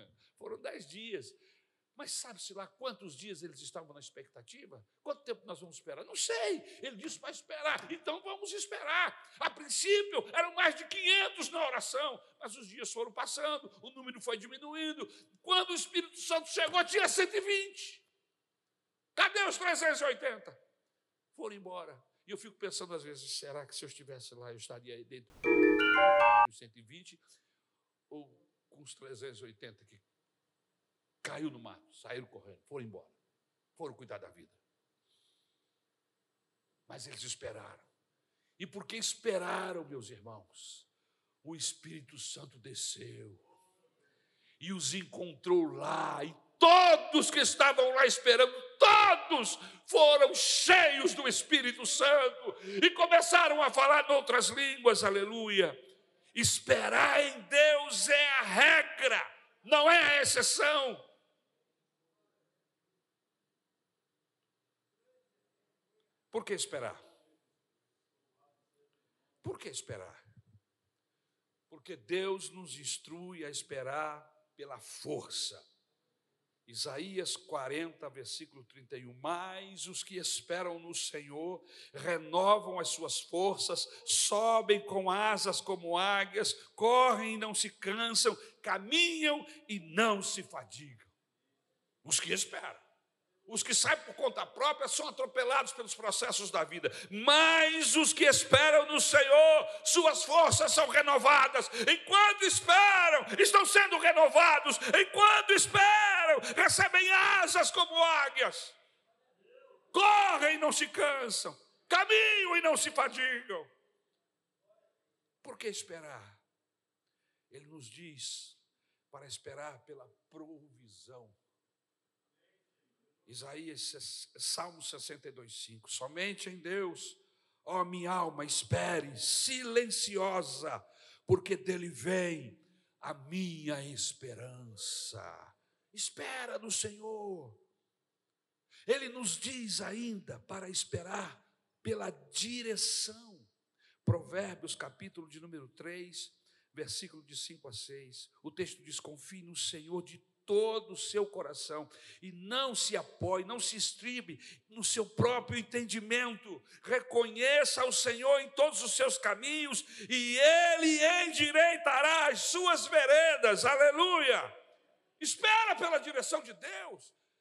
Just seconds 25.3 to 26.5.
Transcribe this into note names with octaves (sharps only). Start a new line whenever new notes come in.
D#4 F4 G#4 A#4 D7
A6
F6 F#6 D7 F7 F#7
D5 G5 C6 C7
G#5 A#5 D6 G6 E7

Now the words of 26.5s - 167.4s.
dos 120 ou com os 380 que caiu no mato, saíram correndo, foram embora, foram cuidar da vida. Mas eles esperaram. E porque esperaram, meus irmãos, o Espírito Santo desceu e os encontrou lá, e todos que estavam lá esperando, todos foram cheios do Espírito Santo e começaram a falar em outras línguas, aleluia. Esperar em Deus é a regra, não é a exceção. Por que esperar? Por que esperar? Porque Deus nos instrui a esperar pela força. Isaías 40, versículo 31. Mas os que esperam no Senhor renovam as suas forças, sobem com asas como águias, correm e não se cansam, caminham e não se fadigam. Os que esperam. Os que saem por conta própria são atropelados pelos processos da vida, mas os que esperam no Senhor, suas forças são renovadas. Enquanto esperam, estão sendo renovados. Enquanto esperam, recebem asas como águias. Correm e não se cansam, caminham e não se fadigam. Por que esperar? Ele nos diz para esperar pela provisão Isaías, Salmo 62, 5. Somente em Deus, ó minha alma, espere, silenciosa, porque dele vem a minha esperança. Espera no Senhor. Ele nos diz ainda para esperar pela direção. Provérbios, capítulo de número 3, versículo de 5 a 6. O texto diz: Confie no Senhor de todo o seu coração e não se apoie, não se estribe no seu próprio entendimento. Reconheça o Senhor em todos os seus caminhos e Ele endireitará as suas veredas. Aleluia! Espera pela direção de Deus.